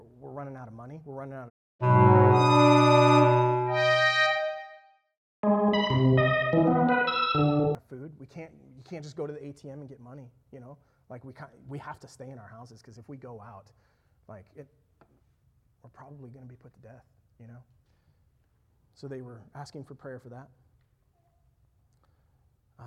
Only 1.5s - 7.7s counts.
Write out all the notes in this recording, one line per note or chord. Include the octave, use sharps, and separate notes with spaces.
G#2 B2 F#3
D4 D#6
D#5 G5
G#3
B5
C3
D#5
E3
B3
B4
E6
D3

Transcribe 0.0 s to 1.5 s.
we're running out of money, we're running out